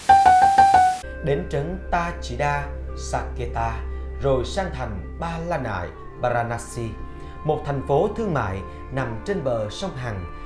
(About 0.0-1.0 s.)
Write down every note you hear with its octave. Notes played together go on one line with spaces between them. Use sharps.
G5
F#5
G5
G5
F#5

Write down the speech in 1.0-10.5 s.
đến trấn Ta Chỉ Đa, Saketa, rồi sang thành Ba La Nại, Varanasi, một thành phố thương mại nằm trên bờ sông Hằng